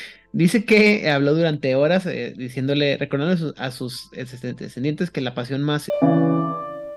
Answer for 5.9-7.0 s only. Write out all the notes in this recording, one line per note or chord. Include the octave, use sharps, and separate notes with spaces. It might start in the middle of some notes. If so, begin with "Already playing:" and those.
Already playing: D5
C#3 E3